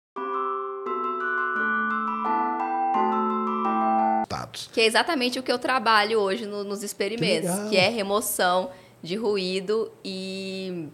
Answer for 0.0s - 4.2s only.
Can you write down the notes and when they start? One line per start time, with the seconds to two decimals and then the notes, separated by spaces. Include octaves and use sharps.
0.16 C4 G4 B5 D6
0.33 C6 E6
0.86 B3 F#4 A4 C6 E6
1.04 C6 E6
1.20 D6 F#6
1.38 C6 E6
1.55 A3 D4 A4 D6 F#6
1.91 C6 E6
2.07 B5 D6
2.25 B3 E4 A4 F#5 A5
2.60 G5 B5
2.94 A3 C4 F#4 A4 A5 C6
3.12 C6 E6
3.30 C6 E6
3.47 B5 D6
3.65 A3 E4 A4 G5 B5
3.81 E5 G5
3.99 F#5 A5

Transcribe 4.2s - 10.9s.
dados. Que é exatamente o que eu trabalho hoje no, nos experimentos, que, que, é remoção de ruído e